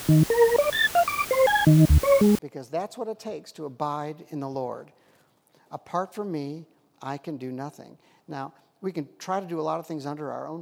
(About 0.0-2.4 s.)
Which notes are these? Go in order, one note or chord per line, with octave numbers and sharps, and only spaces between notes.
D#3
A#4
D5
A6
F5
D6
C5
G#5
D#3
D2
C#5
G#3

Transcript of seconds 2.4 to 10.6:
Because that's what it takes to abide in the Lord. Apart from me, I can do nothing. Now, we can try to do a lot of things under our own